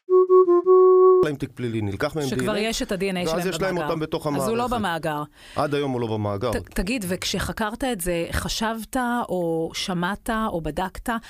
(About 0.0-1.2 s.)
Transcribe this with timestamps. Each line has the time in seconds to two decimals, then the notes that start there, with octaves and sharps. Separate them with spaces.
0.09 F#4
0.28 F#4
0.46 F4
0.65 F#4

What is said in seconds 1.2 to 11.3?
להם תיק פלילי, נלקח מהם DNA. שכבר יש את ה-DNA שלהם במאגר. ואז יש להם אותם בתוך המערכת. אז הוא לא במאגר. עד היום הוא לא במאגר. ת, תגיד, וכשחקרת את זה, חשבת או שמעת או בדקת